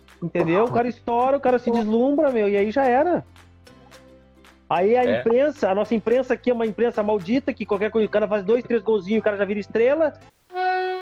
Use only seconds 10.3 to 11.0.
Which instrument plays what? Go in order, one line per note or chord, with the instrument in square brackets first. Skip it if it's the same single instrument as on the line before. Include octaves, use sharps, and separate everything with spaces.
[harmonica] F#4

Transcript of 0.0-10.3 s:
Entendeu? O cara estoura, o cara se deslumbra, meu, e aí já era. Aí a é. imprensa, a nossa imprensa aqui é uma imprensa maldita, que qualquer coisa, o cara faz dois, três golzinhos, o cara já vira estrela,